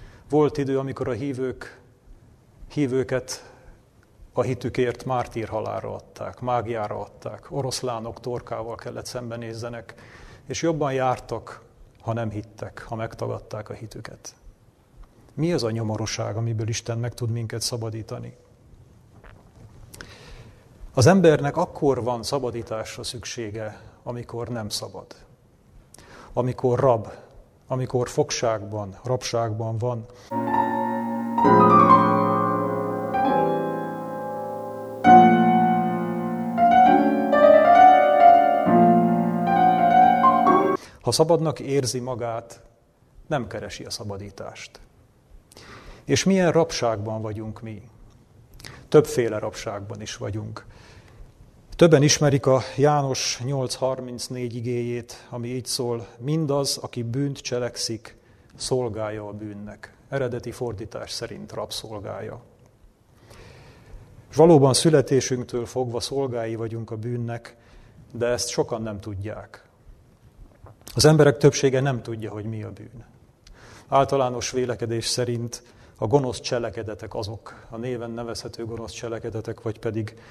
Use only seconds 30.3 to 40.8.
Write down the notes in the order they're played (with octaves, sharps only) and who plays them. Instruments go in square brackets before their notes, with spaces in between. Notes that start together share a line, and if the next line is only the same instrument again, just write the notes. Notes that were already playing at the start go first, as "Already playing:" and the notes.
Already playing: [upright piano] A#2 C#4 A#5
A5
A#5
A#5
A2 F3 G#3 C4 B5
D#6
D6
C#6
C6
G5
E3 G3 C4 G#5
A#2 F3 A3 F#5
F5
F#5
D3 F#3 A3 C#4 G5
D5
D#5
E5
F5
F#5
F5
A#2 F3 A3
G5
F#5
F5
F#5
G5
C6
C3 D#3 F#3 C#6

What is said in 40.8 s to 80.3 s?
Ha szabadnak érzi magát, nem keresi a szabadítást. És milyen rabságban vagyunk mi? Többféle rabságban is vagyunk. Többen ismerik a János 8.34 igéjét, ami így szól, mindaz, aki bűnt cselekszik, szolgálja a bűnnek. Eredeti fordítás szerint rabszolgája. És valóban születésünktől fogva szolgái vagyunk a bűnnek, de ezt sokan nem tudják. Az emberek többsége nem tudja, hogy mi a bűn. Általános vélekedés szerint a gonosz cselekedetek azok, a néven nevezhető gonosz cselekedetek, vagy pedig